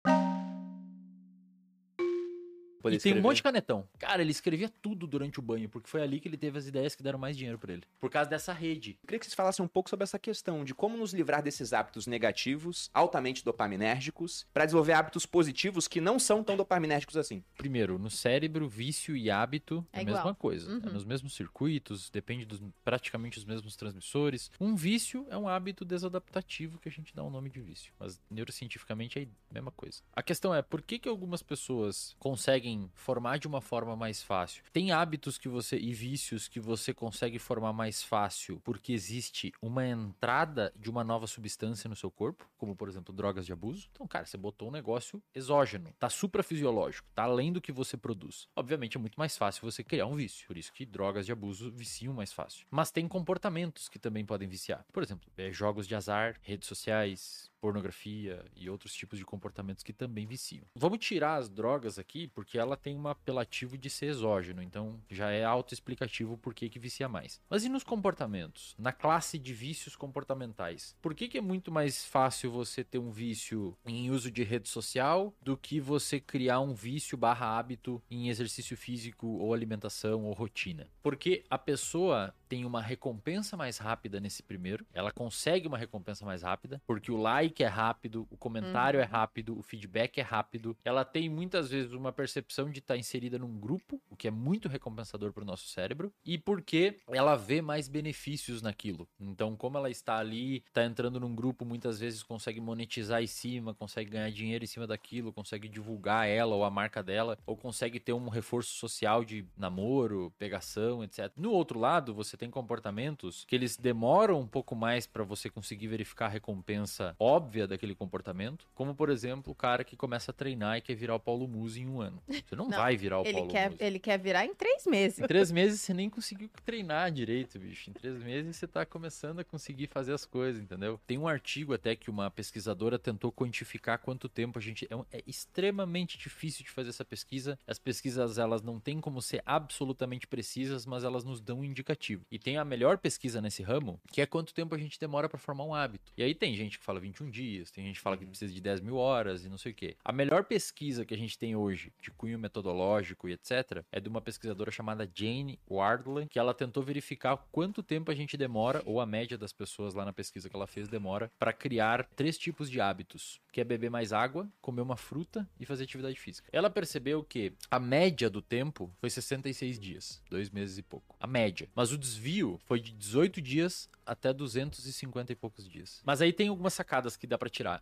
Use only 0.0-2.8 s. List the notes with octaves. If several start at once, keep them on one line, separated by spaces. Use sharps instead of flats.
F#3 C4 D#5 A#5
F4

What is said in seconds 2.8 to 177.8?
E tem um monte de canetão. Cara, ele escrevia tudo durante o banho, porque foi ali que ele teve as ideias que deram mais dinheiro pra ele. Por causa dessa rede. Eu queria que vocês falassem um pouco sobre essa questão de como nos livrar desses hábitos negativos, altamente dopaminérgicos, para desenvolver hábitos positivos que não são tão dopaminérgicos assim. Primeiro, no cérebro, vício e hábito é, É a mesma coisa. Uhum. É nos mesmos circuitos, depende dos praticamente os mesmos transmissores. Um vício é um hábito desadaptativo que a gente dá o nome de vício, mas neurocientificamente é mesma coisa. A questão é por que, que algumas pessoas conseguem formar de uma forma mais fácil? Tem hábitos que você e vícios que você consegue formar mais fácil porque existe uma entrada de uma nova substância no seu corpo, como por exemplo drogas de abuso. Então, cara, você botou um negócio exógeno, tá suprafisiológico, tá além do que você produz. Obviamente é muito mais fácil você criar um vício, por isso que drogas de abuso viciam mais fácil. Mas tem comportamentos que também podem viciar. Por exemplo, é, jogos de azar, redes sociais, pornografia e outros tipos de comportamentos que também viciam. Vamos tirar as drogas aqui porque ela tem um apelativo de ser exógeno, então já é autoexplicativo por que que vicia mais. Mas e nos comportamentos? Na classe de vícios comportamentais? Por que que é muito mais fácil você ter um vício em uso de rede social do que você criar um vício barra hábito em exercício físico ou alimentação ou rotina? Porque a pessoa tem uma recompensa mais rápida nesse primeiro, ela consegue uma recompensa mais rápida, porque o like é rápido, o comentário é rápido, o feedback é rápido. Ela tem muitas vezes uma percepção de estar inserida num grupo, o que é muito recompensador para o nosso cérebro, e porque ela vê mais benefícios naquilo. Então, como ela está ali, está entrando num grupo, muitas vezes consegue monetizar em cima, consegue ganhar dinheiro em cima daquilo, consegue divulgar ela ou a marca dela, ou consegue ter um reforço social de namoro, pegação, etc. No outro lado, você tem comportamentos que eles demoram um pouco mais para você conseguir verificar a recompensa óbvia daquele comportamento, como por exemplo o cara que começa a treinar e quer virar o Paulo Musi em um ano. Você não, Não, vai virar o Ele Paulo quer, Musi. ele quer virar em três meses. Em três meses você nem conseguiu treinar direito, bicho. Em três meses você tá começando a conseguir fazer as coisas, entendeu? Tem um artigo até que uma pesquisadora tentou quantificar quanto tempo a gente. É, um- é extremamente difícil de fazer essa pesquisa. As pesquisas elas não têm como ser absolutamente precisas, mas elas nos dão um indicativo. E tem a melhor pesquisa nesse ramo, que é quanto tempo a gente demora pra formar um hábito. E aí tem gente que fala 21 dias, tem gente que fala que precisa de 10 mil horas e não sei o quê. A melhor pesquisa que a gente tem hoje, de cunho metodológico e etc., é de uma pesquisadora chamada Jane Wardley, que ela tentou verificar quanto tempo a gente demora, ou a média das pessoas lá na pesquisa que ela fez demora, para criar três tipos de hábitos, que é beber mais água, comer uma fruta e fazer atividade física. Ela percebeu que a média do tempo foi 66 dias, dois meses e pouco. A média. Mas o desvio foi de 18 dias até 250 e poucos dias. Mas aí tem algumas sacadas que dá pra tirar.